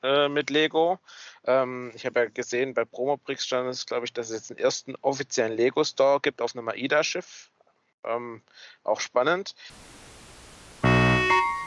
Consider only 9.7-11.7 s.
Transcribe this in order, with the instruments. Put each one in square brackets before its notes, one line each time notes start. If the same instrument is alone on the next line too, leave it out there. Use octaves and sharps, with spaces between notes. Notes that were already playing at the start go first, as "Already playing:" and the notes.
[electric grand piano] B1 [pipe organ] F#4
[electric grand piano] A#5 C#6 C7